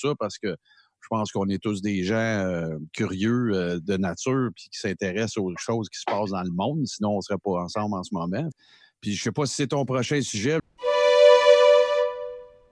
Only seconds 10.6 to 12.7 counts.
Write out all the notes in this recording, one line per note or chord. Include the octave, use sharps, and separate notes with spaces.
B4 D5